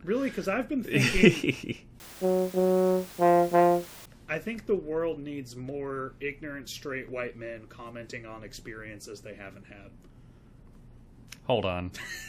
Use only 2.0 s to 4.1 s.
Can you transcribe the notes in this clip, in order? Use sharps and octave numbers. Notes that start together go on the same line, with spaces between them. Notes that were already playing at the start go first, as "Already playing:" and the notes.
F#3
F#3
F3
F3